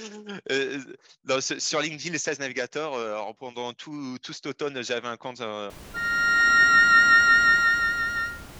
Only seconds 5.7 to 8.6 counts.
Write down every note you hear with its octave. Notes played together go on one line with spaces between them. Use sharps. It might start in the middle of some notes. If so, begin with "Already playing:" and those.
F6 A#6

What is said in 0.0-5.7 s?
Euh, sur LinkedIn, les 16 navigateurs, euh, pendant tout, tout cet automne, j'avais un compte euh,